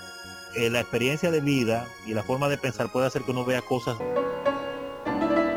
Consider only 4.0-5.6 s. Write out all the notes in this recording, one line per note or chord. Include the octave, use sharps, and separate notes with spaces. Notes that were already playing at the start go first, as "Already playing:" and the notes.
Already playing: F#2 D3 F#3 B3 B4
C#4 C#5
C#4 C#5
C#2 B2 F#3 D4 D5
E4 E5
D5
E4 E5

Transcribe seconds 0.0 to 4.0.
eh, la experiencia de vida y la forma de pensar puede hacer que uno vea cosas